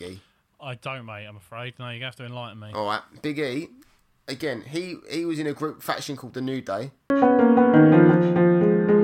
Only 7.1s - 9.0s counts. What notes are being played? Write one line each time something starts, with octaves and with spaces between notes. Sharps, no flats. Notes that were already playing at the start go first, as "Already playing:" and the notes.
Already playing: C#4
B3
A#3
B3
D#3
F3
F3
F3
G#3
G#3